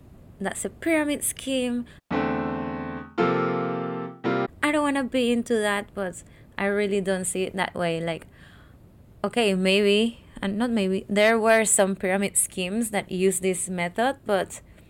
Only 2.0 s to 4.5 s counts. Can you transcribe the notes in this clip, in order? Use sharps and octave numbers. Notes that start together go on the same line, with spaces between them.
E2 D3 A3 C4
C3 F3 A#3 F4 A4
C3 G3 A#3 F4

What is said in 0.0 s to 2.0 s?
that's a pyramid scheme.